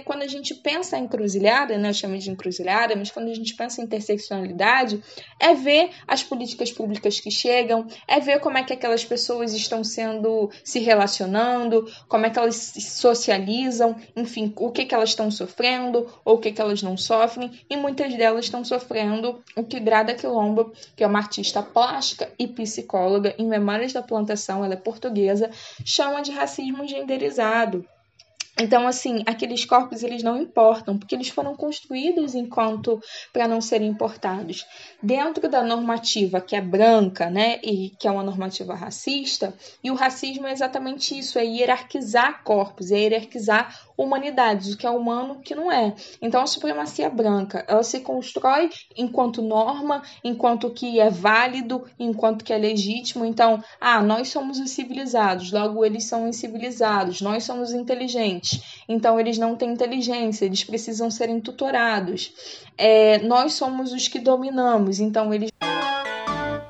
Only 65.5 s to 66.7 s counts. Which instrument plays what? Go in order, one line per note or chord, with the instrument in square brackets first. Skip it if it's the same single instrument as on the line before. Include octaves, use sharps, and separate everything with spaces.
[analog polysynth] E3 D4 C5 [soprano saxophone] G#5
[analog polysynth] C#4
[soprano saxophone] A3 [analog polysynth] B4
[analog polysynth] A1 D4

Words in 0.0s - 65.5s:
quando a gente pensa em encruzilhada, né, chamo de encruzilhada, mas quando a gente pensa em interseccionalidade, é ver as políticas públicas que chegam, é ver como é que aquelas pessoas estão sendo, se relacionando, como é que elas se socializam, enfim, o que, que elas estão sofrendo ou o que, que elas não sofrem, e muitas delas estão sofrendo o que Grada Quilombo, que é uma artista plástica e psicóloga em Memórias da Plantação, ela é portuguesa chama de racismo genderizado. Então, assim, aqueles corpos eles não importam, porque eles foram construídos enquanto para não serem importados. Dentro da normativa que é branca, né, e que é uma normativa racista, e o racismo é exatamente isso, é hierarquizar corpos, é hierarquizar humanidades, o que é humano, o que não é. Então, a supremacia branca, ela se constrói enquanto norma, enquanto que é válido, enquanto que é legítimo. Então, ah, nós somos os civilizados, logo eles são incivilizados, nós somos inteligentes então eles não têm inteligência, eles precisam serem tutorados. É, nós somos os que dominamos, então eles